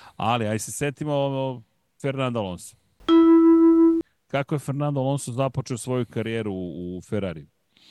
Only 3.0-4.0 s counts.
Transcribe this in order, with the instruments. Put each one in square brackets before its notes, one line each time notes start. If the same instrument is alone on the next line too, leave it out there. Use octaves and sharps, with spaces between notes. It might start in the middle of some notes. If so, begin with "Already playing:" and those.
[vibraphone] E4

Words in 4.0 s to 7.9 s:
Kako je Fernando Alonso započeo svoju karijeru u, u Ferrari?